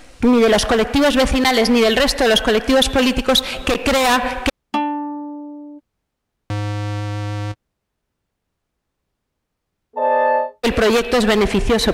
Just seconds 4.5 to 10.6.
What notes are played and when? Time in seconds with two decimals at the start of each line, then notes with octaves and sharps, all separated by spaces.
4.74 D4
6.50 G#2
9.96 B3 G#4 C5 D5 D#5 A5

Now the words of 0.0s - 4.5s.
ni de los colectivos vecinales ni del resto de los colectivos políticos que crea que